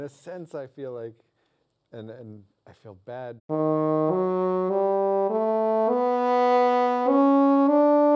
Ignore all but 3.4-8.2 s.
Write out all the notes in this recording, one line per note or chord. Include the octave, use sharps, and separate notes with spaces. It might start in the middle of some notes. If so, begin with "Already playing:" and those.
D#3
F#3
G3
A3
B3
C#4
D4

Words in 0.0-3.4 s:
a sense i feel like and and i feel bad